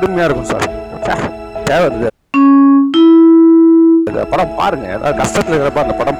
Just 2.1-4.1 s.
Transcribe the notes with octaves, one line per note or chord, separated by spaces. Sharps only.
C#4
E4